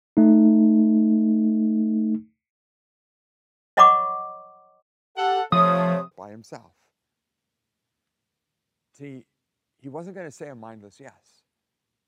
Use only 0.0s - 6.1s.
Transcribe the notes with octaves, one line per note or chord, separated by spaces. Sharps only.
A3 D#4
C#5 D#5 F#5 B5 C#6 D6
G4 A4 F#5
C3 F3 A3 C#5 D#6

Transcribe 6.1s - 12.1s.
by himself. See, he wasn't going to say a mindless yes